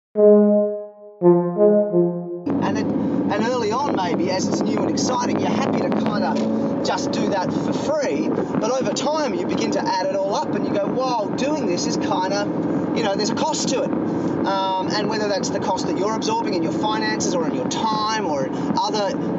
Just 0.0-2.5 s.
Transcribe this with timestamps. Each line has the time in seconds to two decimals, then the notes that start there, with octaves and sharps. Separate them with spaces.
0.16 G#3
1.22 F3
1.57 G#3
1.92 F3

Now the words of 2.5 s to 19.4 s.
And it, and early on, maybe as it's new and exciting, you're happy to kind of just do that for free. But over time, you begin to add it all up, and you go, "Wow, doing this is kind of, you know, there's a cost to it." Um, and whether that's the cost that you're absorbing in your finances or in your time or other